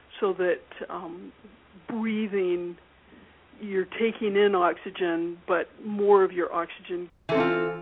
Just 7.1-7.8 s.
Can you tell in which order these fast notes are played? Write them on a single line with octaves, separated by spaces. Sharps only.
E3 A4 C4 D#4 F4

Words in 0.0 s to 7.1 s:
so that um, breathing you're taking in oxygen, but more of your oxygen